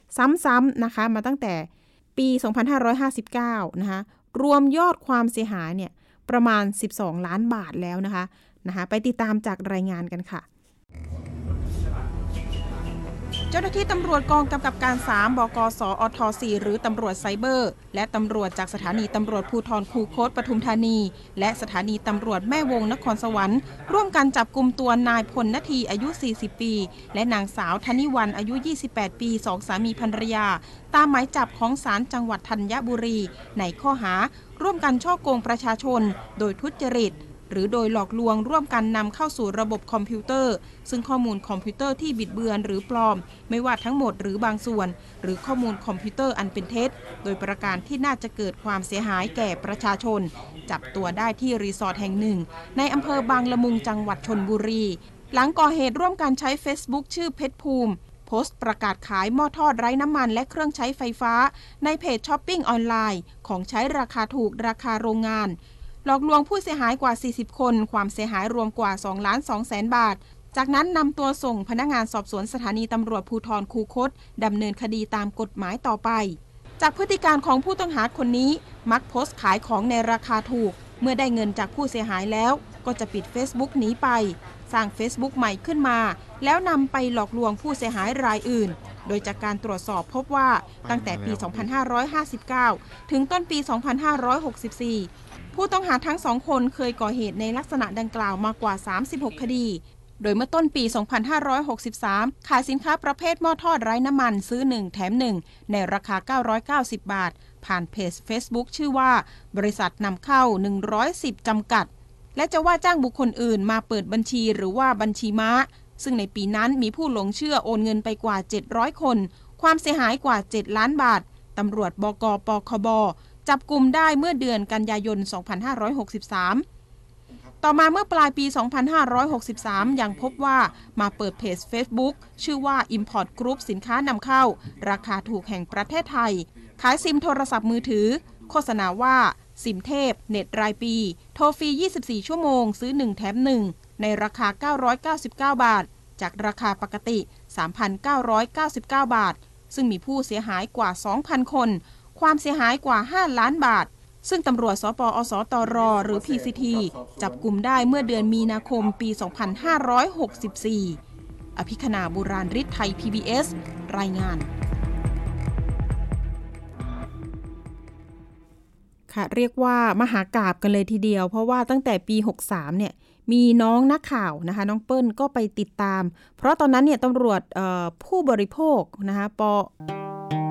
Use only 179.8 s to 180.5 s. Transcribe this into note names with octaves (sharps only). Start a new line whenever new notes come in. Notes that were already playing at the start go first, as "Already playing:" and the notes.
Already playing: D#3
G3
D#3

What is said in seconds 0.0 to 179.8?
ซ้ำๆนะคะมาตั้งแต่ปี 2559 นะคะ รวมยอดความเสียหายเนี่ยประมาณ 12 ล้านบาทแล้วนะคะ นะคะ ไปติดตามจากรายงานกันค่ะ เจ้าหน้าที่ตำรวจกองกำกับการ 3 บกสอท4หรือตำรวจไซเบอร์ และตำรวจจากสถานีตำรวจภูธรคูโคตปทุมธานี และสถานีตำรวจแม่วงนครสวรรค์ ร่วมกันจับกลุ่มตัวนายพลนาทีอายุ 40 ปี และนางสาวธนิวันอายุ 28 ปีสองสามีภรรยา ตามหมายจับของศาลจังหวัดธัญบุรีในข้อหาร่วมกันฉ้อโกงประชาชนโดยทุจริตหรือโดยหลอกลวงร่วมกันนำเข้าสู่ระบบคอมพิวเตอร์ซึ่งข้อมูลคอมพิวเตอร์ที่บิดเบือนหรือปลอมไม่ว่าทั้งหมดหรือบางส่วนหรือข้อมูลคอมพิวเตอร์อันเป็นเท็จโดยประการที่น่าจะเกิดความเสียหายแก่ประชาชนจับตัวได้ที่รีสอร์ทแห่งหนึ่งในอำเภอบางละมุงจังหวัดชลบุรี หลังก่อเหตุร่วมกันใช้ Facebook ชื่อเพชรภูมิ โพสต์ประกาศขายหม้อทอดไร้น้ำมันและเครื่องใช้ไฟฟ้าในเพจช้อปปิ้งออนไลน์ ของใช้ราคาถูกราคาโรงงาน หลอกลวงผู้เสียหายกว่า 40 คน ความเสียหายรวมกว่า 2 ล้าน2แสนบาท จากนั้นนำตัวส่งพนักงานสอบสวนสถานีตำรวจภูธรคูคตดำเนินคดีตามกฎหมายต่อไปจากพฤติการของผู้ต้องหาคนนี้มักโพสต์ขายของในราคาถูก เมื่อได้เงินจากผู้เสียหายแล้ว ก็จะปิด Facebook หนีไป สร้าง Facebook ใหม่ขึ้นมา แล้วนำไปหลอกลวงผู้เสียหายรายอื่นโดยจากการตรวจสอบพบว่าตั้งแต่ปี 2559 ถึงต้นปี 2564ผู้ต้องหาทั้งสองคนเคยก่อเหตุในลักษณะดังกล่าวมากว่า 36 คดี โดยเมื่อต้นปี 2563 ขายสินค้าประเภทหม้อทอดไร้น้ำมันซื้อ 1 แถม 1 ในราคา 990 บาท ผ่านเพจ Facebook ชื่อว่า บริษัทนำเข้า 110 จำกัด และจะว่าจ้างบุคคลอื่นมาเปิดบัญชีหรือว่าบัญชีม้าซึ่งในปีนั้นมีผู้หลงเชื่อโอนเงินไปกว่า 700 คน ความเสียหายกว่า 7 ล้านบาท ตำรวจบกปคบจับกลุ่มได้เมื่อเดือนกันยายน 2563 ต่อมาเมื่อปลายปี 2563 ยังพบว่า มาเปิดเพจ Facebook ชื่อว่า Import Group สินค้านำเข้า ราคาถูกแห่งประเทศไทยขายซิมโทรศัพท์มือถือโฆษณาว่าซิมเทพ เน็ตรายปี โทรฟรี 24 ชั่วโมง ซื้อ 1 แถม 1 ในราคา 999 บาท จากราคาปกติ3,999บาทซึ่งมีผู้เสียหายกว่า 2,000 คน ความเสียหายกว่า 5 ล้านบาท ซึ่งตำรวจสปอสตร หรือ PCT จับกลุ่มได้เมื่อเดือนมีนาคมปี 2564 อภิคณาบุราริศไทย PBS รายงาน ค่ะเรียกว่ามหากราบกันเลยทีเดียว เพราะว่าตั้งแต่ปี 63 เนี่ย มีน้องนักข่าวนะคะ น้องเปิ้ลก็ไปติดตามเพราะตอนนั้นเนี่ยตำรวจผู้บริโภคนะคะป